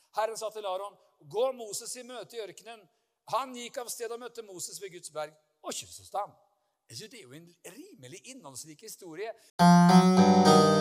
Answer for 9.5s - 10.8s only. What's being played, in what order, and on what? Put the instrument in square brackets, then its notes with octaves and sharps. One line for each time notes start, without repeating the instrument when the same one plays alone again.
[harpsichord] F3
F#3
G2
D#3 D#4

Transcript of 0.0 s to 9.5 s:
Herren sa til Aron, 'Gå Moses i møte i ørkenen.' Han gikk av sted og møtte Moses ved Guds berg og kysset hos synes Det er jo en rimelig innholdsrik historie.